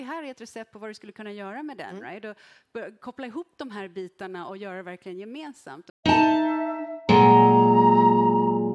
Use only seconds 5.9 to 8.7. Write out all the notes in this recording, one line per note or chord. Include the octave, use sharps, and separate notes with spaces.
D#4 E5 A5
A#2 F#3 G#3 A#5